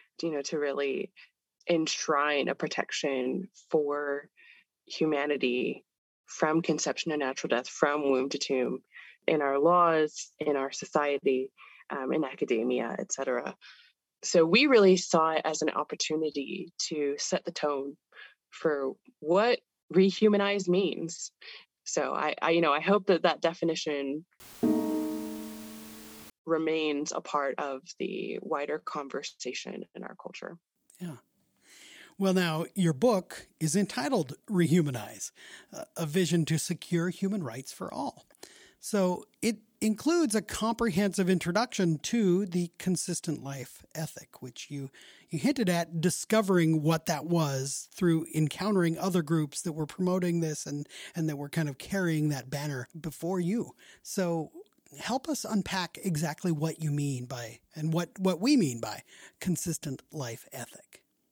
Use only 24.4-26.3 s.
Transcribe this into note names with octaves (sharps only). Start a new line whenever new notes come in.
A3 D#4